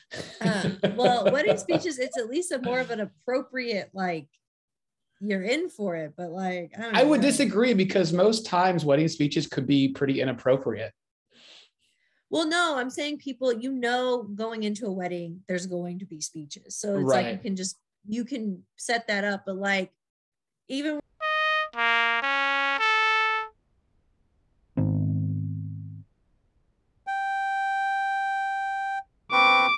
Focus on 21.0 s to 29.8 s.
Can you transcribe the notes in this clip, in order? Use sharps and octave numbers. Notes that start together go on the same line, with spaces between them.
D#5
A#3
C#4
A4
G#2 D#3 B3 C4
G5
C4 B4 C#6 D6